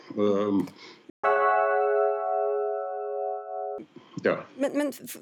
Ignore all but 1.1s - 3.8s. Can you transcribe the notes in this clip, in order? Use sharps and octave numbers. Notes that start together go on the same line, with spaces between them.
G#4 C#5 E5 F#5 E6